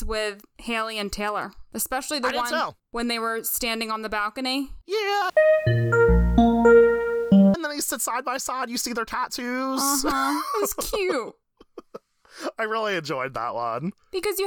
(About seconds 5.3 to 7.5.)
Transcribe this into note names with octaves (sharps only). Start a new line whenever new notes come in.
D#5
A#2
A#4
A#1
A#3
A#4
G3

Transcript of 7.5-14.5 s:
and then they sit side by side. You see their tattoos. Uh-huh. It was cute. I really enjoyed that one. Because you